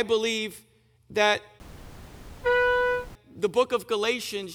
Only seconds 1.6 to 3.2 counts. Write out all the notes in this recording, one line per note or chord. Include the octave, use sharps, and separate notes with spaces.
B4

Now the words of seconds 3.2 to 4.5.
the book of Galatians,